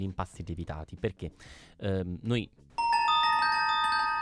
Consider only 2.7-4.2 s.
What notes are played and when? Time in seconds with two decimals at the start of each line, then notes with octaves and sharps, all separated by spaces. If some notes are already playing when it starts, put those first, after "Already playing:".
2.78 A#5
2.93 A5 A6
3.08 D#6
3.23 A5 A#6
3.33 A6
3.39 A5 G6
3.52 A5 A6
3.69 D#6
3.84 A5 A6
3.92 G6
3.99 A5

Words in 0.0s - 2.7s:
impasti lievitati, perché ehm, noi